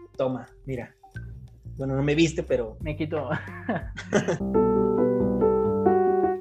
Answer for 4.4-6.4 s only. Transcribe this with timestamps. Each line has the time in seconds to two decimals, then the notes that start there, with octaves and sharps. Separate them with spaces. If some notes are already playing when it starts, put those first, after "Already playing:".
Already playing: C2
4.54 B2 A4
4.76 G3
4.98 B2 B4
5.20 C2
5.41 G3 A4
5.64 G2
5.86 G3 F#4
6.07 G3
6.23 F#4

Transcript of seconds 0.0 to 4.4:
Toma, mira. Bueno, no me viste, pero... Me quito.